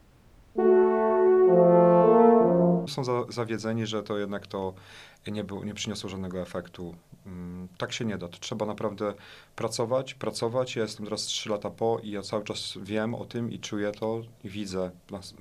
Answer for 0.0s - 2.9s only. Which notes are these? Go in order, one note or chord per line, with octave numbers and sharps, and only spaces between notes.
A3 F#4
F3 A3
A#3 A4
F#2 F3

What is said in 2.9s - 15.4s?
są za, zawiedzeni, że to jednak to nie, był, nie przyniosło żadnego efektu. Mm, tak się nie da. To trzeba naprawdę pracować, pracować. Ja jestem teraz 3 lata po i ja cały czas wiem o tym i czuję to i widzę